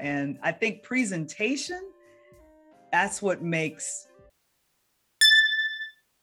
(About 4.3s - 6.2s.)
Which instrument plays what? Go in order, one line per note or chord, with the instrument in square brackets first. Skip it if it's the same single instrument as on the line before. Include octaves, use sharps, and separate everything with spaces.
[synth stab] A6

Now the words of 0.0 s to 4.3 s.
And I think presentation, that's what makes